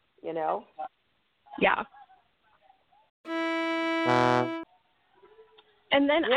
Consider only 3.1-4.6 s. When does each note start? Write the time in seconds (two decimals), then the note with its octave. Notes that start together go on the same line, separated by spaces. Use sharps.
3.27 E4
4.07 B2